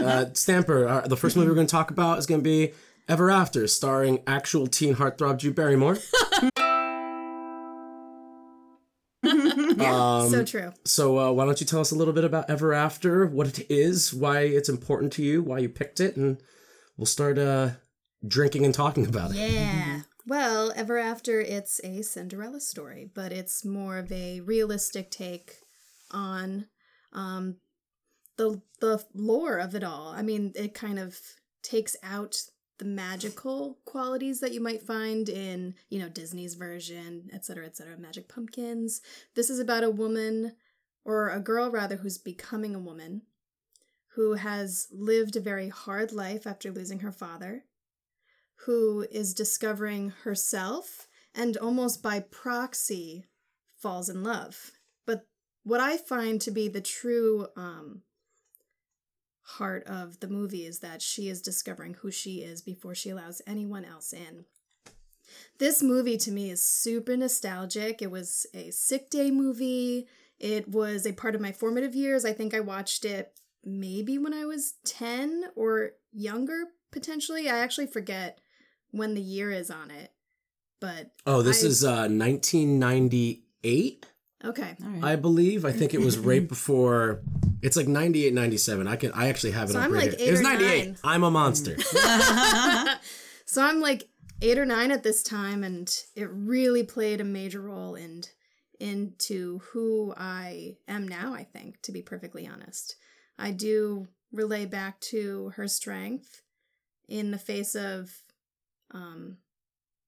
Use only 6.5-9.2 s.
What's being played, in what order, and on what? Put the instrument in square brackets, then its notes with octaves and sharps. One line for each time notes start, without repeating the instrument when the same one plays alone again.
[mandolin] C4 E4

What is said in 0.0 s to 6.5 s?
Uh, Stamper, uh, the first movie we're going to talk about is going to be Ever After, starring actual teen heartthrob Drew Barrymore.